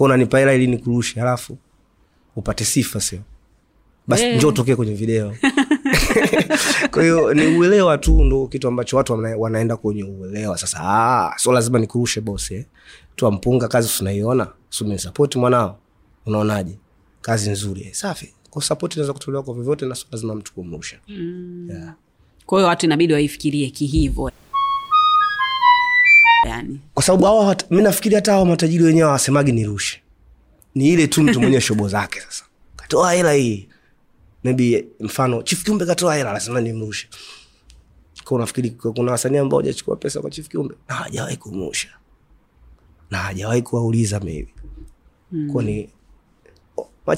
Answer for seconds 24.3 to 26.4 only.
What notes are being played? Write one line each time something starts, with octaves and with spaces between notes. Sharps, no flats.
C#6
D#6
G#6
C6
B5
B6
D7
A#5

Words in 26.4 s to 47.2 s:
yani. Kwa sababu mi nafikiri hata hawa matajiri wenyewe hawasemagi nirushe ni ile tu mtu mwenye shobo zake sasa. Katoa hela hii. Maybe mfano chief kiumbe katoa hela lazima nimrushe. Kwa unafikiri kuna wasanii ambao hajachukua pesa kwa chief kiumbe? Na hajawahi kumrusha. Na hajawahi kuwauliza maybe. Mm. kwa ni o,